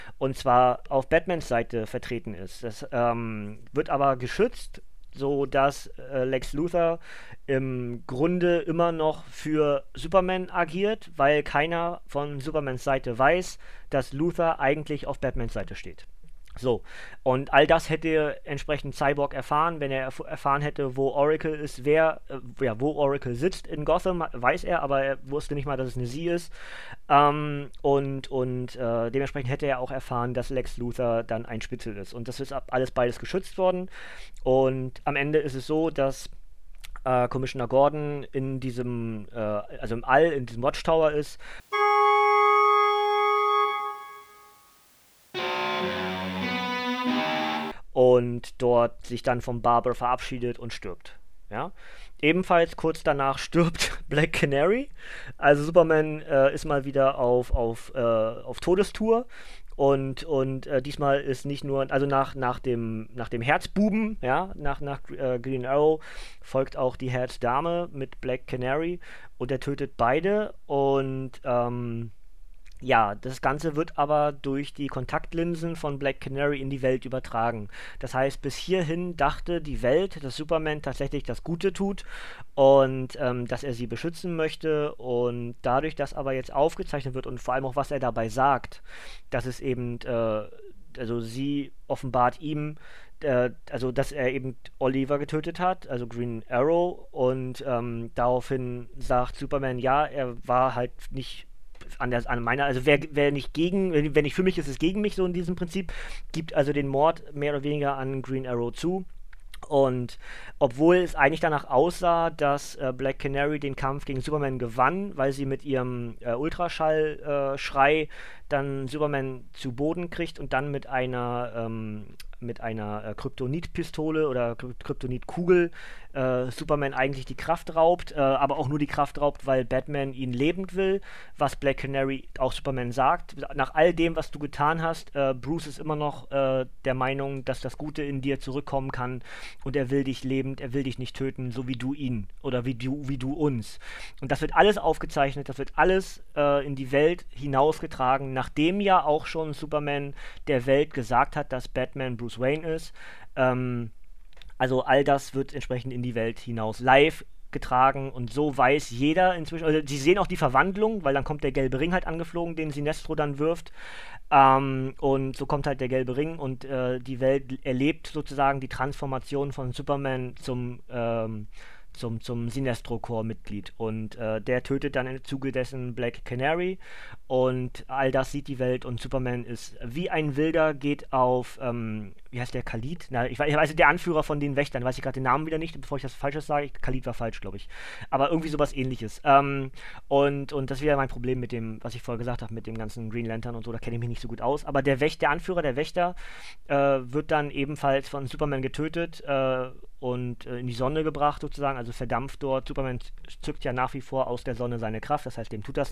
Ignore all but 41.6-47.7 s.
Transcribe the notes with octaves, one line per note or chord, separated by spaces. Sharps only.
G#4 C#6
F#4 C5
F#2
B3
D#4 G4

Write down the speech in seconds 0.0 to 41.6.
und zwar auf Batmans Seite vertreten ist. Das ähm, wird aber geschützt so dass äh, Lex Luthor im Grunde immer noch für Superman agiert, weil keiner von Supermans Seite weiß, dass Luthor eigentlich auf Batmans Seite steht. So, und all das hätte entsprechend Cyborg erfahren, wenn er erf erfahren hätte, wo Oracle ist, wer, äh, ja, wo Oracle sitzt in Gotham, weiß er, aber er wusste nicht mal, dass es eine sie ist. Ähm, und und äh, dementsprechend hätte er auch erfahren, dass Lex Luthor dann ein Spitzel ist. Und das ist alles beides geschützt worden. Und am Ende ist es so, dass äh, Commissioner Gordon in diesem, äh, also im All, in diesem Watchtower ist